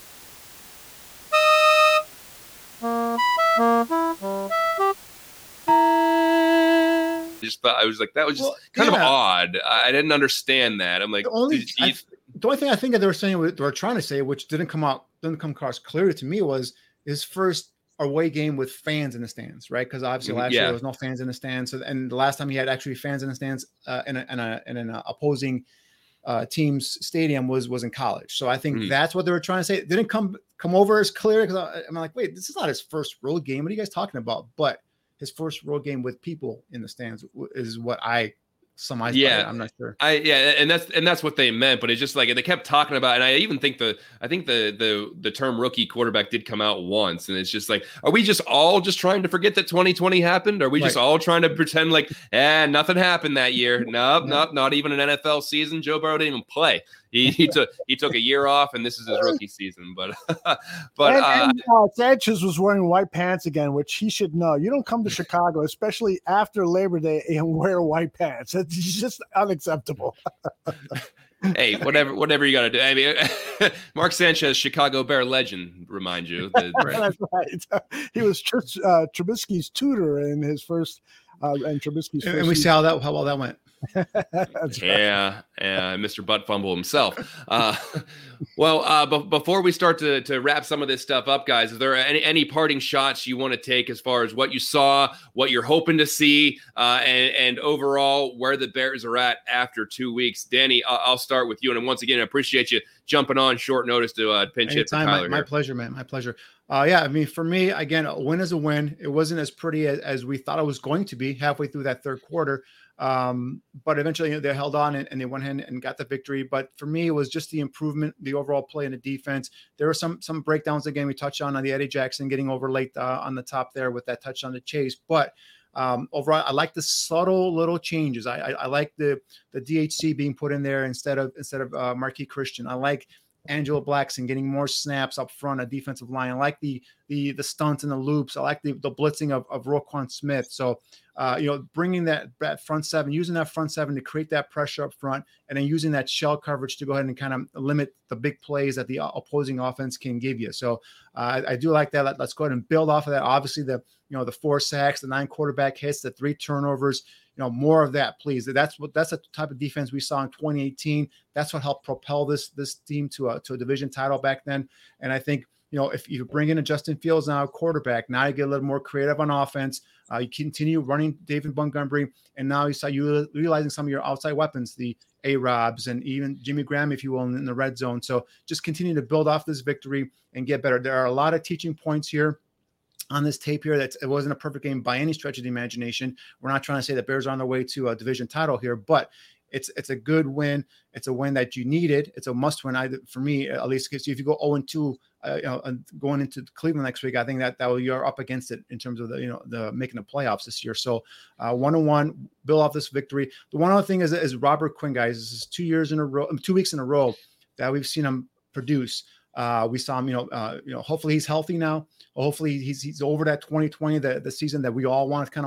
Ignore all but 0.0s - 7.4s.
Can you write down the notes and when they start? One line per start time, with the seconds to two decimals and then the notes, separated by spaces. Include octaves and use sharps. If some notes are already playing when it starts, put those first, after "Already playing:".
1.33 D#5 D#6 E6
2.83 A#3
3.18 B5
3.38 E5
3.58 A#3
3.91 E4
4.22 G3
4.50 E5
4.79 G4
5.68 E4 A#5